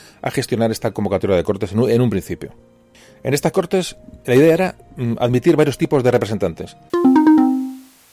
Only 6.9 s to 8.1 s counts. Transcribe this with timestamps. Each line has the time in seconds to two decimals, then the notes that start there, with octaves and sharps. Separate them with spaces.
6.94 F4
7.05 C4
7.16 D#4
7.27 D#4
7.38 C4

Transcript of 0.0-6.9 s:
a gestionar esta convocatoria de cortes en un, en un principio. En estas cortes, la idea era mm, admitir varios tipos de representantes.